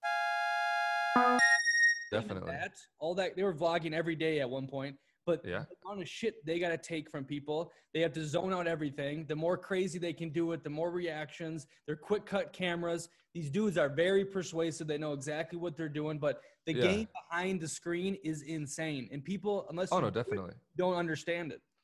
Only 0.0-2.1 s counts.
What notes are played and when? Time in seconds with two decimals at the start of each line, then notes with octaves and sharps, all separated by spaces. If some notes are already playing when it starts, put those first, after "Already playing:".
0.04 F5 G#5
1.16 B3
1.39 A#6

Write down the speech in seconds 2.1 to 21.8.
definitely. even that. All that they were vlogging every day at one point. But yeah. the amount of shit they got to take from people, they have to zone out everything. The more crazy they can do it, the more reactions. They're quick cut cameras. These dudes are very persuasive. They know exactly what they're doing, but the yeah. game behind the screen is insane. And people, unless oh no, definitely don't understand it.